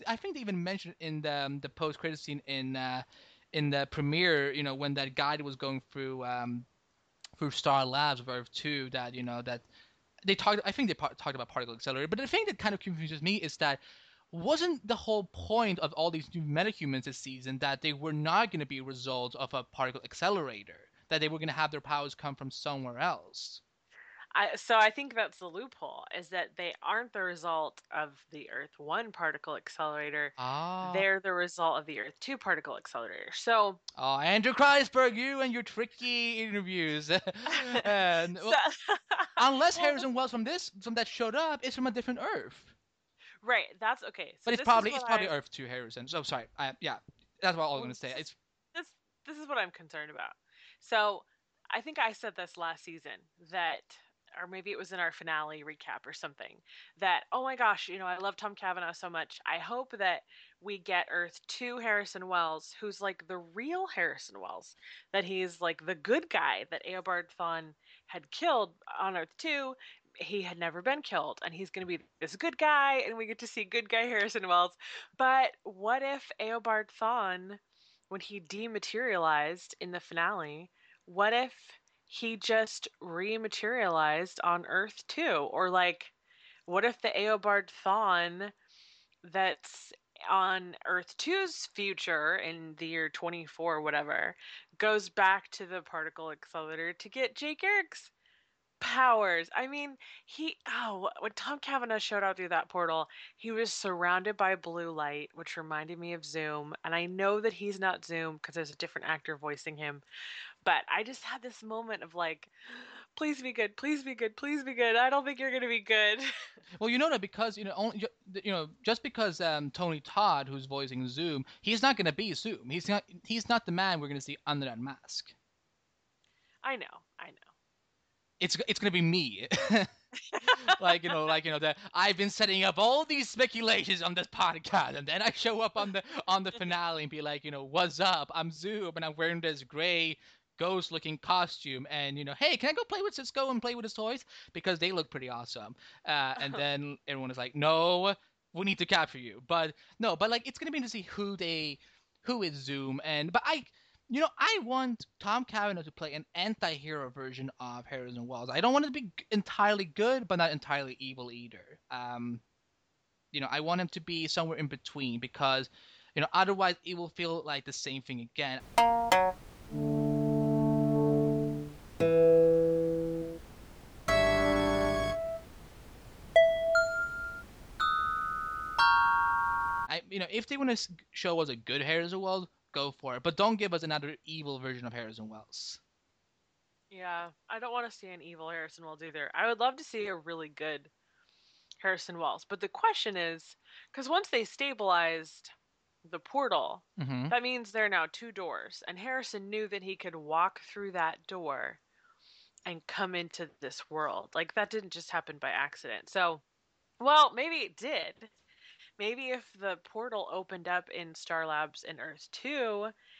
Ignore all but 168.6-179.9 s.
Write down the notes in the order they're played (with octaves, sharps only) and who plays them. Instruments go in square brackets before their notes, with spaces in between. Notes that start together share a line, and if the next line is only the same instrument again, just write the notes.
[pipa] A#3
F#3
[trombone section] D3 A3
[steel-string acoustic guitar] E3
[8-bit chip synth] G#1 C#6 G#6 [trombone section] G3 D4 [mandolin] E5
[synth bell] E5
F6
[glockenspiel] D#6 E6 F#6
A#5 C#6 F6 G6